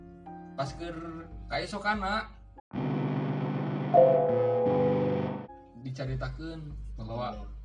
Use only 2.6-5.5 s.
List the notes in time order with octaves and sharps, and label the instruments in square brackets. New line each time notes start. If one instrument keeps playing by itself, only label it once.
[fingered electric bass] C2 B2 D3
[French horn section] G4 G#4 B4 [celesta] C5 E5 F5
[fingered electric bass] A#2
G2 B2 D3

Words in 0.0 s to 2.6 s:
Pas keur kaesokana